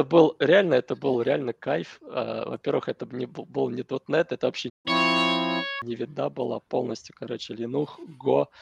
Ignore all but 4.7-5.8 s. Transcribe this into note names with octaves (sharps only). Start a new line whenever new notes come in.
F3 C4 E4 C#5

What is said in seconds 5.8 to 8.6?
не винда была полностью, короче, Linux, Go